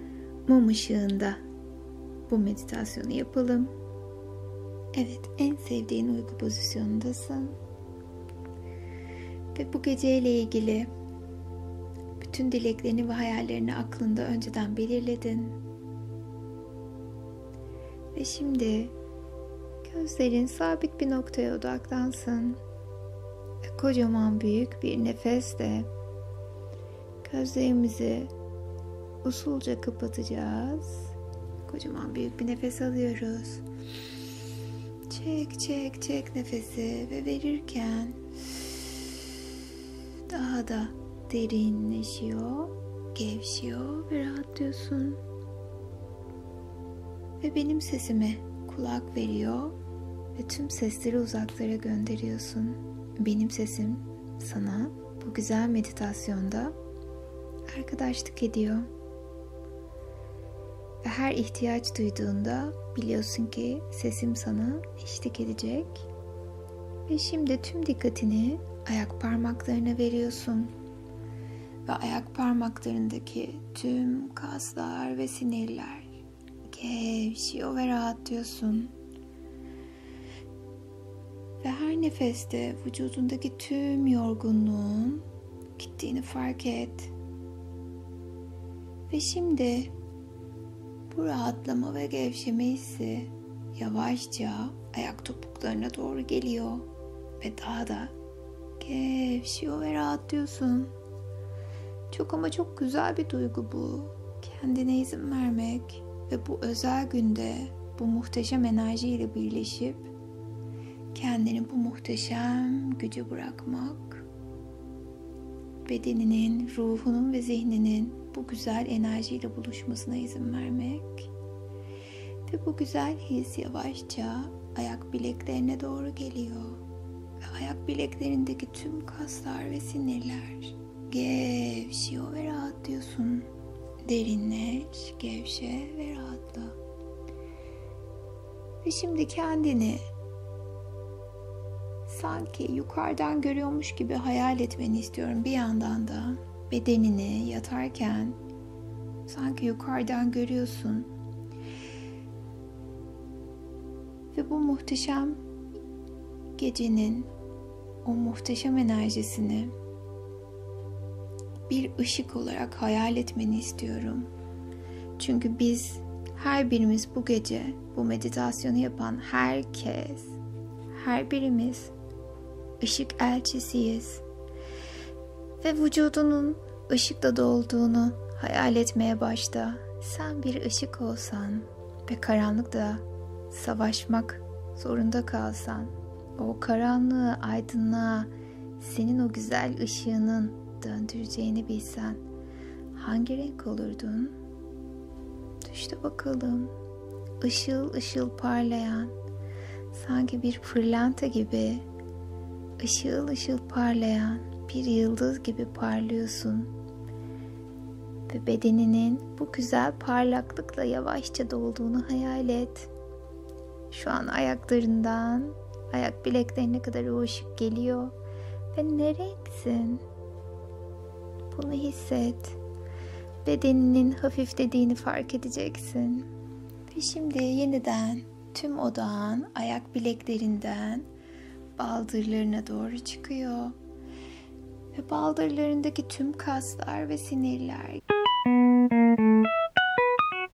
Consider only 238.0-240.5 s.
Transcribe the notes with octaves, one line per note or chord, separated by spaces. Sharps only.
G#4
B5
B3
A#3
A3
E5
F#5
B4
D#6
F#4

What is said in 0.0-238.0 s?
mum ışığında bu meditasyonu yapalım. Evet, en sevdiğin uyku pozisyonundasın. Ve bu geceyle ilgili bütün dileklerini ve hayallerini aklında önceden belirledin. Ve şimdi gözlerin sabit bir noktaya odaklansın. Ve kocaman büyük bir nefesle gözlerimizi usulca kapatacağız. Kocaman büyük bir nefes alıyoruz. Çek çek çek nefesi ve verirken daha da derinleşiyor, gevşiyor ve rahatlıyorsun. Ve benim sesime kulak veriyor ve tüm sesleri uzaklara gönderiyorsun. Benim sesim sana bu güzel meditasyonda arkadaşlık ediyor. Ve her ihtiyaç duyduğunda biliyorsun ki sesim sana eşlik edecek. Ve şimdi tüm dikkatini ayak parmaklarına veriyorsun. Ve ayak parmaklarındaki tüm kaslar ve sinirler gevşiyor ve rahatlıyorsun. Ve her nefeste vücudundaki tüm yorgunluğun gittiğini fark et. Ve şimdi bu rahatlama ve gevşeme hissi yavaşça ayak topuklarına doğru geliyor ve daha da gevşiyor ve rahatlıyorsun. Çok ama çok güzel bir duygu bu. Kendine izin vermek ve bu özel günde bu muhteşem enerjiyle birleşip kendini bu muhteşem güce bırakmak bedeninin, ruhunun ve zihninin bu güzel enerjiyle buluşmasına izin vermek ve bu güzel his yavaşça ayak bileklerine doğru geliyor ve ayak bileklerindeki tüm kaslar ve sinirler gevşiyor ve rahatlıyorsun. Derinleş, gevşe ve rahatla. Ve şimdi kendini sanki yukarıdan görüyormuş gibi hayal etmeni istiyorum bir yandan da bedenini yatarken sanki yukarıdan görüyorsun. Ve bu muhteşem gecenin o muhteşem enerjisini bir ışık olarak hayal etmeni istiyorum. Çünkü biz her birimiz bu gece bu meditasyonu yapan herkes, her birimiz ışık elçisiyiz. Ve vücudunun ışıkla dolduğunu hayal etmeye başla. Sen bir ışık olsan ve karanlıkta savaşmak zorunda kalsan, o karanlığı aydınlığa senin o güzel ışığının döndüreceğini bilsen hangi renk olurdun? İşte bakalım. Işıl ışıl parlayan, sanki bir pırlanta gibi ışıl ışıl parlayan bir yıldız gibi parlıyorsun. Ve bedeninin bu güzel parlaklıkla yavaşça dolduğunu hayal et. Şu an ayaklarından ayak bileklerine kadar o geliyor. Ve ne? Bunu hisset. Bedeninin hafiflediğini fark edeceksin. Ve şimdi yeniden tüm odağın ayak bileklerinden baldırlarına doğru çıkıyor. Ve baldırlarındaki tüm kaslar ve sinirler